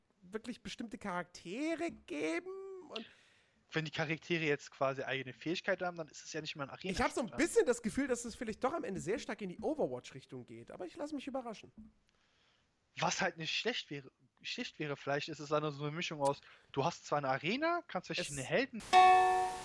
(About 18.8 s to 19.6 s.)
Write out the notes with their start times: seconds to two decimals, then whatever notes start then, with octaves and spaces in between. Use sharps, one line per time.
18.93 F#4 A#4 A5